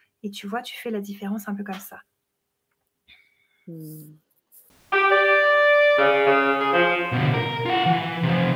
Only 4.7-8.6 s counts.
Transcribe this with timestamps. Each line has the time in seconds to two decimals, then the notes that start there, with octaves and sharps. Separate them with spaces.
4.93 G4
5.11 D5
5.98 C#3
6.27 C#3
6.59 G#4
6.73 F3
7.12 B2 D3
7.34 A#4
7.66 F4 F#5
7.86 E3
8.23 C3 F3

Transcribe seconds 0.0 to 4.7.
Et tu vois, tu fais la différence un peu comme ça. Mmh.